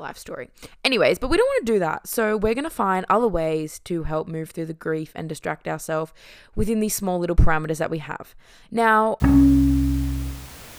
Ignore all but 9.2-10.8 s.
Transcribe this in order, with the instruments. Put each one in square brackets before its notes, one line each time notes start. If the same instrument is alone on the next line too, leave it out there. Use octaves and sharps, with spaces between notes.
[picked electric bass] C2 F3 C#4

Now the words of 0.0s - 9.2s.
life story. Anyways, but we don't want to do that. So we're going to find other ways to help move through the grief and distract ourselves within these small little parameters that we have. Now,